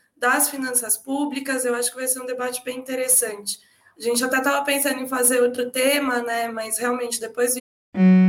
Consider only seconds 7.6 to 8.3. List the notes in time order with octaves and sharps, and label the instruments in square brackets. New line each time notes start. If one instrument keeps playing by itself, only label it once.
[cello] F#3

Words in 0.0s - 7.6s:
das finanças públicas. Eu acho que vai ser um debate bem interessante. A gente até estava pensando em fazer outro tema, né? Mas realmente, depois do